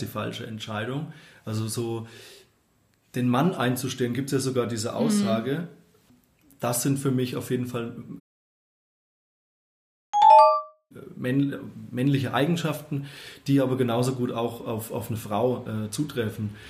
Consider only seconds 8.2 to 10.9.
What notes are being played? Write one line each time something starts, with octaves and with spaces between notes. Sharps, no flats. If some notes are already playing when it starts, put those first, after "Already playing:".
G#5
A5
D#5
D6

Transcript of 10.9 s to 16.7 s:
männliche Eigenschaften, die aber genauso gut auch auf, auf eine Frau äh, zutreffen.